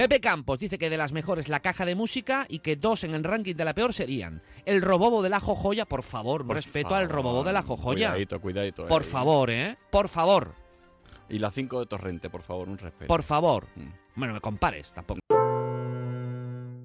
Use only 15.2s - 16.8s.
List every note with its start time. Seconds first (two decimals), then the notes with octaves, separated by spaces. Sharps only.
15.30 B2 A4 C5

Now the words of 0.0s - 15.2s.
Pepe Campos dice que de las mejores la caja de música y que dos en el ranking de la peor serían el robobo de la jojoya, por favor, Por respeto al robobo de la jojoya. Cuidadito, cuidadito. Por eh. favor, ¿eh? Por favor, Y la 5 de Torrente, por favor, un respeto. por favor. Mm. Bueno, me compares tampoco.